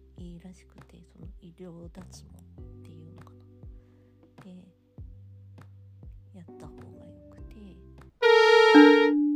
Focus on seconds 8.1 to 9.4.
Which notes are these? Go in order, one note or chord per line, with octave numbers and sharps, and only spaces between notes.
A4 A#4
D4